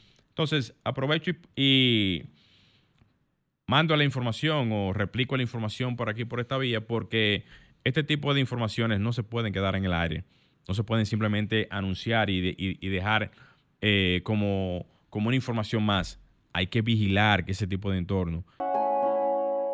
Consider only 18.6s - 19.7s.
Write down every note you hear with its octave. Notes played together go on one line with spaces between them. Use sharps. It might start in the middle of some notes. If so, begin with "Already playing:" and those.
Already playing: C#4 E4 E5 F#5
A3 G#5
C#4 E4